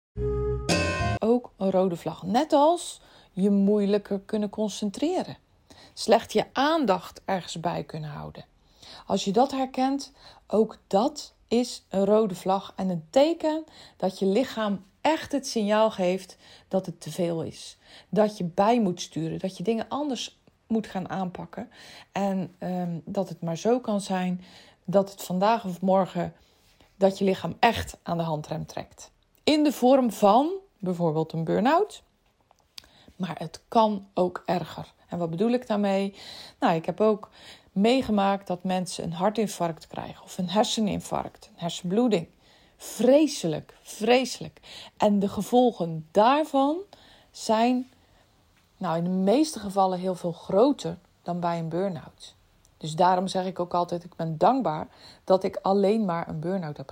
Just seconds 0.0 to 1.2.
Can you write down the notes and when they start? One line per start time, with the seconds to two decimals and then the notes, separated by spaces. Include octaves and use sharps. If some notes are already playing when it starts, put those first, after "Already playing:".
0.17 B1 C3 G#4
0.69 F2 D#4 F#4 C5 D5
1.00 D#2 A2 G#3 F5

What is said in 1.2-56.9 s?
ook een rode vlag. Net als je moeilijker kunnen concentreren. Slecht je aandacht ergens bij kunnen houden. Als je dat herkent, ook dat is een rode vlag en een teken dat je lichaam echt het signaal geeft dat het te veel is. Dat je bij moet sturen, dat je dingen anders moet gaan aanpakken. En um, dat het maar zo kan zijn dat het vandaag of morgen dat je lichaam echt aan de handrem trekt. In de vorm van bijvoorbeeld een burn-out. Maar het kan ook erger. En wat bedoel ik daarmee? Nou, ik heb ook meegemaakt dat mensen een hartinfarct krijgen of een herseninfarct, een hersenbloeding. Vreselijk, vreselijk. En de gevolgen daarvan zijn nou, in de meeste gevallen heel veel groter dan bij een burn-out. Dus daarom zeg ik ook altijd: ik ben dankbaar dat ik alleen maar een burn-out heb